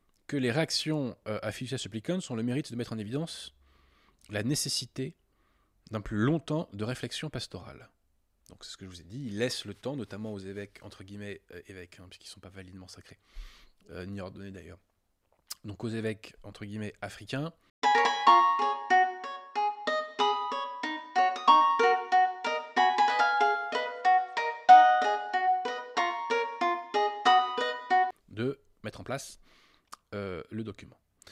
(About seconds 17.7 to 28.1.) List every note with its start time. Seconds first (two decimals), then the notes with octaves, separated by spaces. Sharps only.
17.83 G#5 B5
17.95 A#4 C#5
18.05 G#5 B5
18.27 F4 A#5 C#6
18.59 G#4 C#5
18.90 F#4
19.24 C#5
19.55 G#4
19.87 D#5
20.19 G#4 B5 D#6
20.52 C#5
20.83 D#4
21.16 F#4 C#5
21.36 D#6
21.48 D#4 A#5 C#6
21.79 F#4 A#4
22.12 F#4
22.44 A#4 D#5
22.76 F#4 G#5 B5
22.98 G#5 B5
23.08 B4 D#5
23.19 F5 G#5
23.40 G#4 F5
23.72 B4 D#5
24.05 F#4
24.37 A#4 D#5
24.69 D#4 D#5 F#5
25.02 G#4 D#5
25.33 F#4
25.65 B4 D#5
25.97 F4 A#5 C#6
26.30 A#4 C#5
26.61 F4
26.94 G#4 D#5
27.25 F#4 B5 D#6
27.58 B4 D#5
27.90 F#4